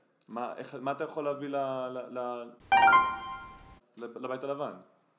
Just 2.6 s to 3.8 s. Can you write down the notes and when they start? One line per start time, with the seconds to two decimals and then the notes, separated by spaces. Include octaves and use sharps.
2.72 G5
2.77 A#5
2.82 G5
2.87 F6
2.93 C6